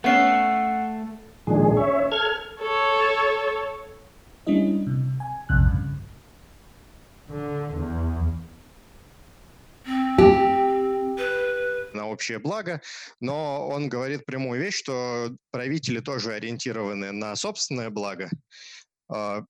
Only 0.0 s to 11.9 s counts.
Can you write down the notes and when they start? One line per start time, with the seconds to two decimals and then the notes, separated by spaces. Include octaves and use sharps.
0.04 A3 B3 C#4 F#5 C7
1.47 A#2 D#3 F3 G#3 D4 G#4
1.77 C#4 C#5 E5
2.12 A4 F6 G#6
2.61 A4 C#5
4.47 G3 C#4 D4 E4 D#5
4.87 C3
5.20 G#5
5.49 A#1 F2 C3 F#6
5.66 G2 C#3
7.30 D3
7.74 E2
9.85 C4
10.18 G4
11.18 B4